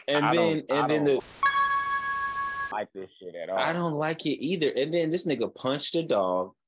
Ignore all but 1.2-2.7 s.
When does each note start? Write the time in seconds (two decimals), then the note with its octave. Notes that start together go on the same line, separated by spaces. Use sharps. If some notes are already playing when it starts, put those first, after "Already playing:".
1.43 C#6 G#6